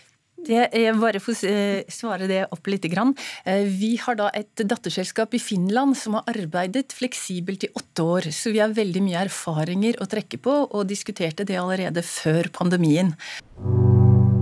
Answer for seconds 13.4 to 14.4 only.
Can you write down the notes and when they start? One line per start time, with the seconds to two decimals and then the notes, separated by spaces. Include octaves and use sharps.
13.59 G2 B2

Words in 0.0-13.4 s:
Det er bare for å svare det opp litt. Eh, vi har da et datterselskap i Finland som har arbeidet fleksibelt i åtte år. Så vi har veldig mye erfaringer å trekke på, og diskuterte det allerede før pandemien.